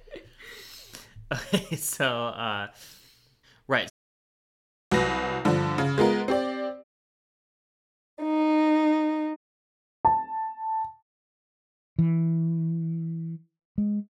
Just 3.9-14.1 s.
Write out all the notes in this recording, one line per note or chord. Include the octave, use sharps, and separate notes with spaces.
C2 F#3 B4 A#6
G2 D3 F3
C#3
G#3 B3 F4 A#4
C4 G4 D5
D#4
A5
E3
G#3